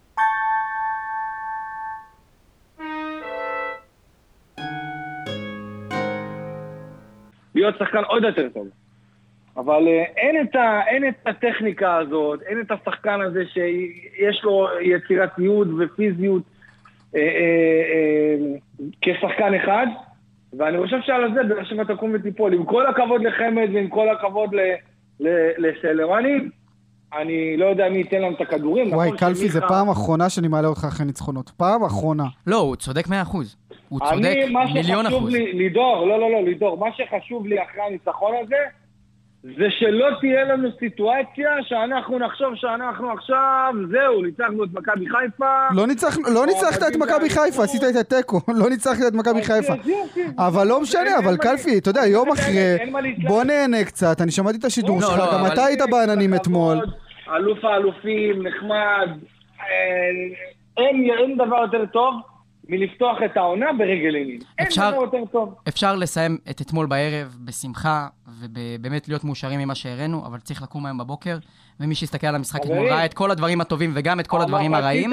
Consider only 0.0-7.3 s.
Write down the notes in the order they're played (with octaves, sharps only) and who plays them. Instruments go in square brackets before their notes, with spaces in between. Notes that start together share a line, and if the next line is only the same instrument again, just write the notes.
[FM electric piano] A5 C#6 G6 A6
[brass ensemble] D#4
A3 D4 B4 C5 E5
[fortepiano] D3 D#3 [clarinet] F#5 [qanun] G#5
[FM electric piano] G#2 [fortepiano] E3 C4 [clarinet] G#4 [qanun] C#5
[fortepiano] A2 E3 G#3 [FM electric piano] D#3 C4 C5 [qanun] A#4 F#5